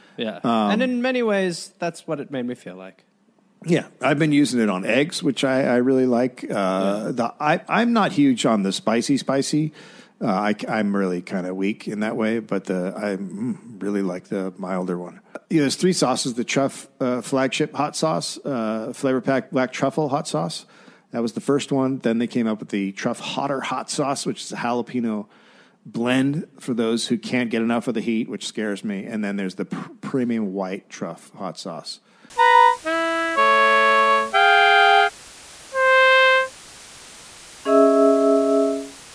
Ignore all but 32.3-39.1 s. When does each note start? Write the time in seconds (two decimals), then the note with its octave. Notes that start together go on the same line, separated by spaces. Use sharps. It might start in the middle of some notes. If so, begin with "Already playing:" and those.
32.39 B4 A#5
32.86 E4
33.38 A3 C#5
34.34 G#4 F5 G5
35.75 C5
37.65 C#4 G#4 D#5 E5 E6